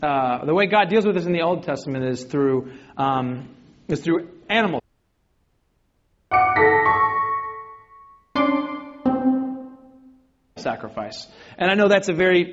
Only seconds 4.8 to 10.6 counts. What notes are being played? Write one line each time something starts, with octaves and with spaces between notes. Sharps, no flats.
F#5 D6 C#7
A4 A#6 B6
C#6
C#4 D4 C6 D6
C4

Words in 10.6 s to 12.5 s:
sacrifice. And I know that's a very